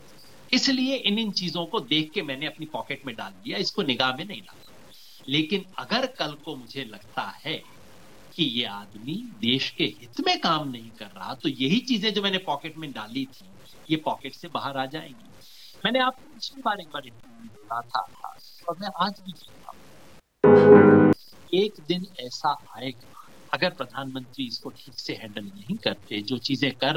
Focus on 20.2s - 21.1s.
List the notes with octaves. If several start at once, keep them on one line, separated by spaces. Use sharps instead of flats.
G#2 D#3 G3 B3 G#4
G#2 D#3 G3 B3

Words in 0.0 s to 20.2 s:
इसलिए इन इन चीज़ों को देख के मैंने अपनी पॉकेट में डाल दिया, इसको निगाह में नहीं डाला। लेकिन अगर कल को मुझे लगता है कि ये आदमी देश के हित में काम नहीं कर रहा तो यही चीज़ें जो मैंने पॉकेट में डाली थी, ये पॉकेट से बाहर आ जाएँगी। मैंने आपको पिछली बार एक बार बोला था, और मैं आज भी कहता हूँ,